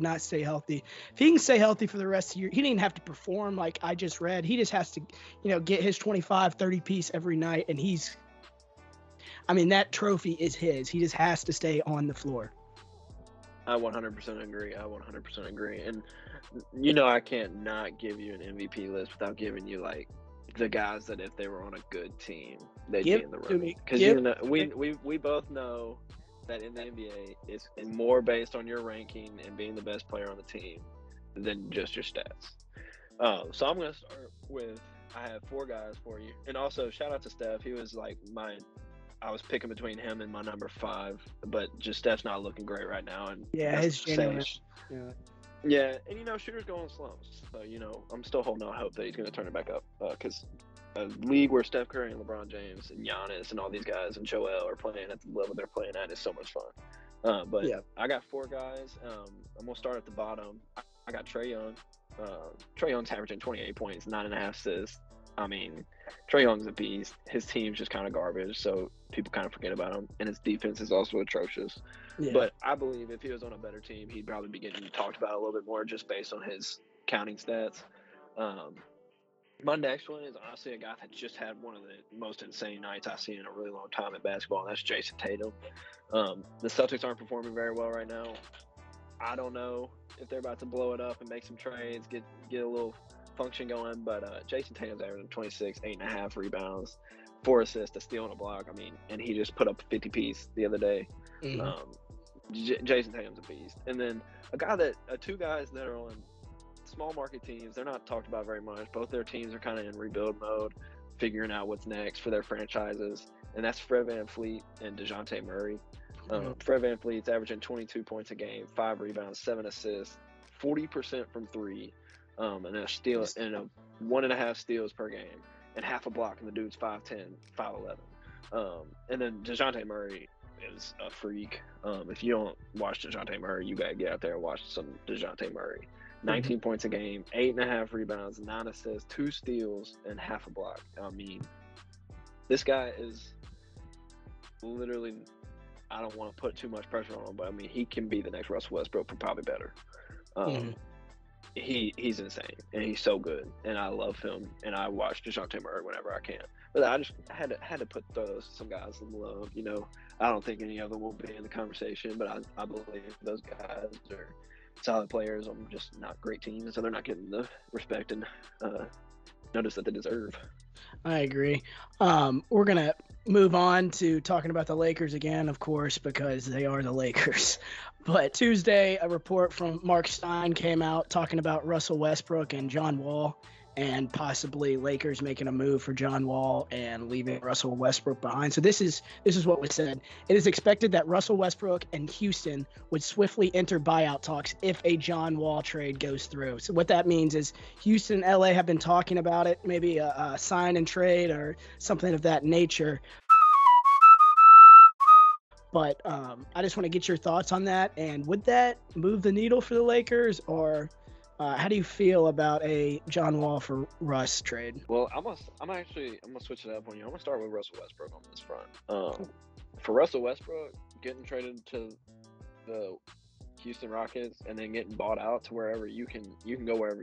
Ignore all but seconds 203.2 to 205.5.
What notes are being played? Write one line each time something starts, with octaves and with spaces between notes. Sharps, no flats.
E6
D#6
C#6
B5
C#6
E6
D#6
E6
C#6
D#6